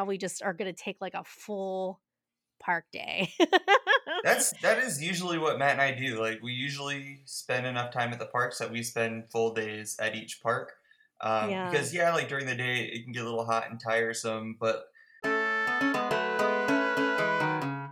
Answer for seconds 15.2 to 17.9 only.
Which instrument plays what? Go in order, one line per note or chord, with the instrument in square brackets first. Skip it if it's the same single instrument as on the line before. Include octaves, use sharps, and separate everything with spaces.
[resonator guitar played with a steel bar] A3 C#4 [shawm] A4
[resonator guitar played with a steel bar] B3
C#4
G#3 B3
[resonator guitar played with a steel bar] F#3 A3 [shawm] B4
[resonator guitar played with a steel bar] G#3 B3
A3 C#4
A3 C#4
E3 G#3
D#3 F#3
C#3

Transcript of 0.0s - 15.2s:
We just are gonna take like a full park day. That's that is usually what Matt and I do. Like we usually spend enough time at the parks that we spend full days at each park. Um, Yeah. Because yeah, like during the day it can get a little hot and tiresome, but